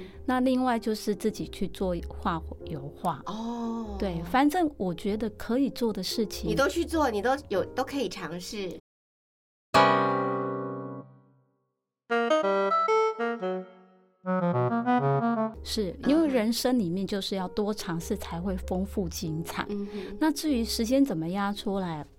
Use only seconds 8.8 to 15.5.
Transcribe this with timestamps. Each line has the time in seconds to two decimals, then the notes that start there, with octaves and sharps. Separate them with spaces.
9.74 C3 G3 B3 C#4 A#4
12.11 A#3
12.30 D#4
12.43 G3
12.71 E5
12.88 A4
13.20 A#3
13.42 F#3
14.26 F#3
14.41 F3
14.53 B2
14.70 A#3
14.85 B3
15.00 C#3
15.21 A#3
15.36 A3